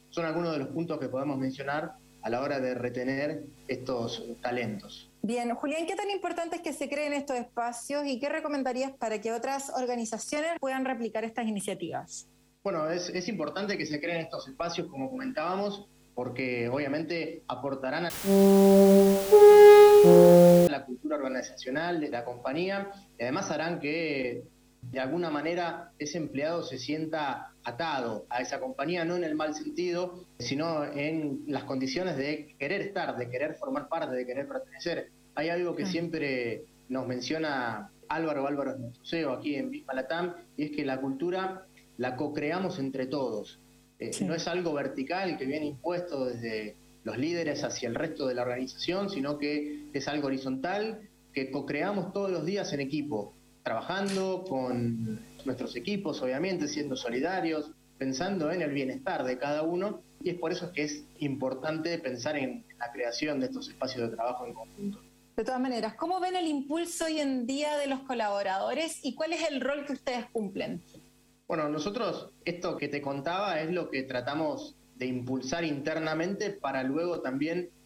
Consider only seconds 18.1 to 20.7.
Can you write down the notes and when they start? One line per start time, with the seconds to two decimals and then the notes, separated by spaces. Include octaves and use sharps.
18.26 G3
19.33 G#4
20.05 F3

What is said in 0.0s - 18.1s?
son algunos de los puntos que podemos mencionar a la hora de retener estos talentos. Bien, Julián, ¿qué tan importante es que se creen estos espacios y qué recomendarías para que otras organizaciones puedan replicar estas iniciativas? Bueno, es, es importante que se creen estos espacios, como comentábamos, porque obviamente aportarán a